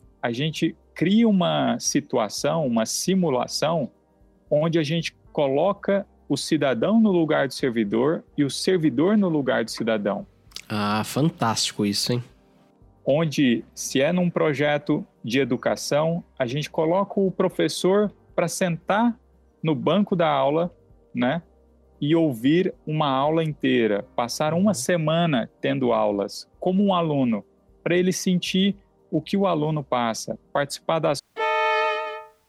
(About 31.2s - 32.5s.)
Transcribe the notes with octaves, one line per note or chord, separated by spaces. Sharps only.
A4 D#5